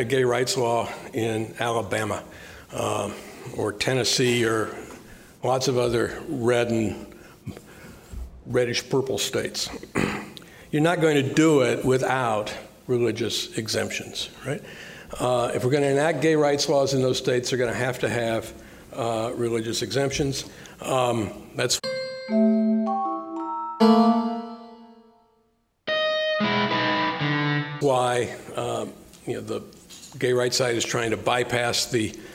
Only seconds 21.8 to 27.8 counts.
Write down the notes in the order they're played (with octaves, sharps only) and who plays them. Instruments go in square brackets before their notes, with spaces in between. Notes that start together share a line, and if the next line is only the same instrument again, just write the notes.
[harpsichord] C5
[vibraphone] A3 G4 E5
G5 C#6
E4
A#5 E6
[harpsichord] A3 A#3 B4
[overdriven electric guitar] D#5
G#3 E4
D#4 B4
D3